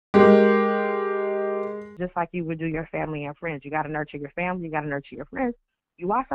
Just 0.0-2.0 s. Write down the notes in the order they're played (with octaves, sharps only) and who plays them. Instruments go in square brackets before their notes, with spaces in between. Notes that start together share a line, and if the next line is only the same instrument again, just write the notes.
[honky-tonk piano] G#3 [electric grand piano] G4 A#4